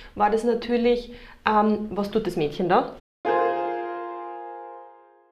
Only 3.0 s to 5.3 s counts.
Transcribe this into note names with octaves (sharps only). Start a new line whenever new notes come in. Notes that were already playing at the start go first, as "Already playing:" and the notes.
F4 G#4 A#4 C5